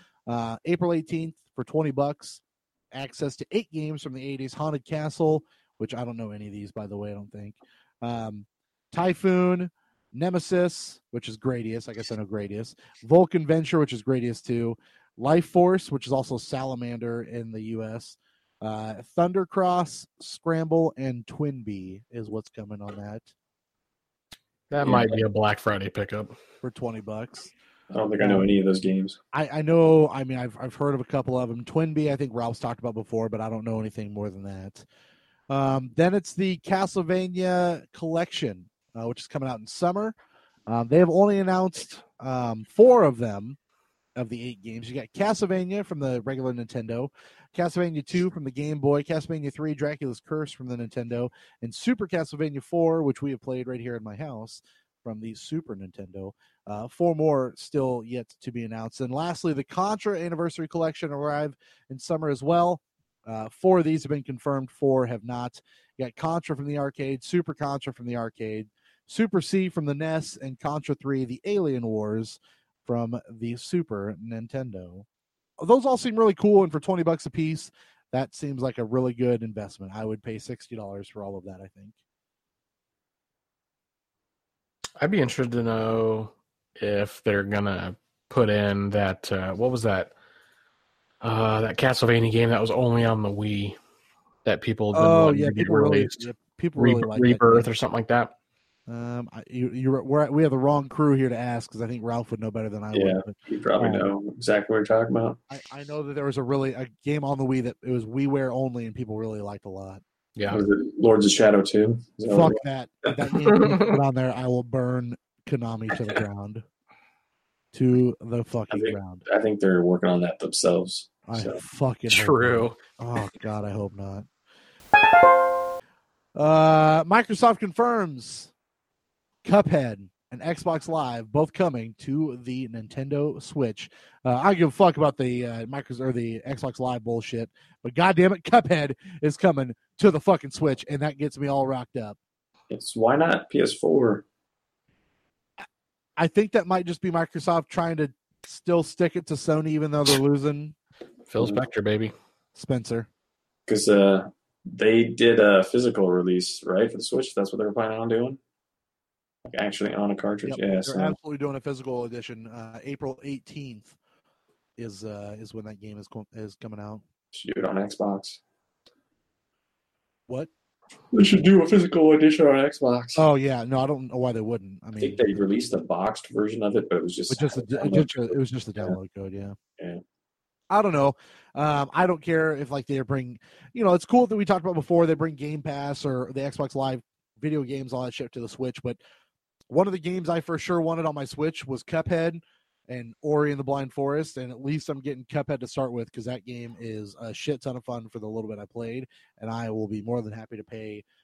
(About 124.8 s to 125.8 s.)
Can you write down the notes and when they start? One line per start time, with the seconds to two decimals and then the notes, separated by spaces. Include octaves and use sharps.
124.94 G#5
125.03 A5
125.13 F5
125.23 C5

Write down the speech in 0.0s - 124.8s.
uh, April 18th for 20 bucks. Access to eight games from the 80s Haunted Castle, which I don't know any of these, by the way, I don't think. Um, Typhoon, Nemesis, which is Gradius. I guess I know Gradius. Vulcan Venture, which is Gradius 2. Life Force, which is also Salamander in the US. Uh, Thundercross, Scramble, and Twin Bee is what's coming on that That Yeah. might be a Black Friday pickup. for twenty bucks. I don't think I know any of those games. I, I know. I mean, I've I've heard of a couple of them. Twin Bee, I think Ralph's talked about before, but I don't know anything more than that. Um, then it's the Castlevania collection, uh, which is coming out in summer. Um, they have only announced um, four of them of the eight games. You got Castlevania from the regular Nintendo, Castlevania 2 from the Game Boy, Castlevania 3 Dracula's Curse from the Nintendo, and Super Castlevania 4, which we have played right here in my house from the Super Nintendo. Uh, four more still yet to be announced. And lastly, the Contra Anniversary Collection arrive in summer as well. Uh, four of these have been confirmed, four have not. You got Contra from the arcade, Super Contra from the arcade, Super C from the NES, and Contra 3, the Alien Wars from the Super Nintendo. Those all seem really cool, and for 20 bucks a piece, that seems like a really good investment. I would pay $60 for all of that, I think. I'd be interested to know if they're gonna put in that uh, what was that uh, that Castlevania game that was only on the Wii that people have been Oh, wanting yeah, to get people really, released. yeah, people Re- really like Rebirth game. or something like that. Um, you, you're we're, we have the wrong crew here to ask because I think Ralph would know better than I Yeah. would. But You probably Um, know exactly what you're talking about. I, I know that there was a really a game on the Wii that it was WiiWare only, and people really liked a lot. Yeah, Was it Lords of Shadow too. That Fuck that! If that game put on there, I will burn Konami to the ground, to the fucking I think- ground. I think they're working on that themselves. I So, fucking hope true. not. Oh God, I hope not.